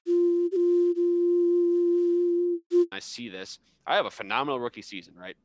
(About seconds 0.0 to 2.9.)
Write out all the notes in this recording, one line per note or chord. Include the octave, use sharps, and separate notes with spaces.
F4
G4
F4
F4
F4